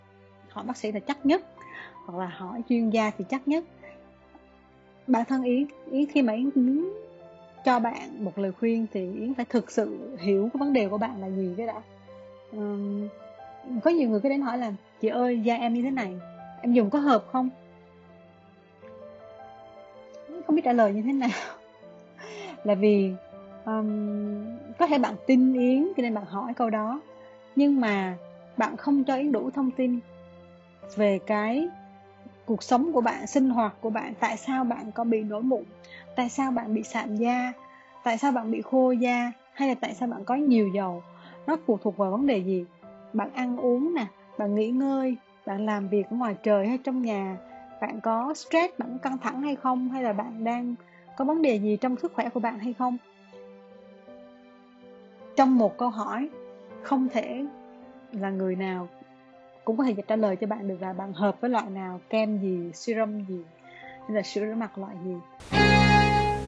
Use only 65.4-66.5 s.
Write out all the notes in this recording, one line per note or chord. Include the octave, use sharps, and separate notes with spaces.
C2 G#4